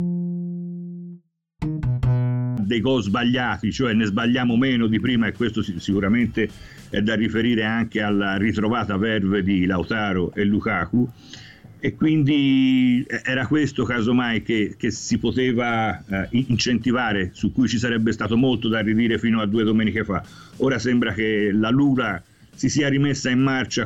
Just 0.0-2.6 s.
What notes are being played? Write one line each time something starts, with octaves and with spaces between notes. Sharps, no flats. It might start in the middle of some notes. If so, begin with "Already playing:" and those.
Already playing: F3
D#3
B2
B2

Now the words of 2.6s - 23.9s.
dei gol sbagliati, cioè ne sbagliamo meno di prima e questo sicuramente è da riferire anche alla ritrovata verve di Lautaro e Lukaku e quindi era questo casomai che, che si poteva eh, incentivare, su cui ci sarebbe stato molto da ridire fino a due domeniche fa. Ora sembra che la Lura si sia rimessa in marcia